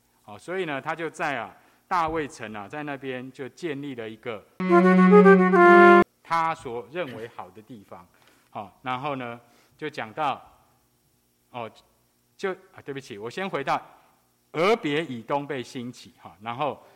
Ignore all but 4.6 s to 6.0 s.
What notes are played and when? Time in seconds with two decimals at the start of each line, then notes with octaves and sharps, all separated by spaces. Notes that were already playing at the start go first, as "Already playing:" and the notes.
Already playing: F#3
4.68 F4
4.82 F#4
4.96 F#4
5.10 G#4
5.23 G4
5.38 F#4
5.51 G4
5.55 F4
5.64 G3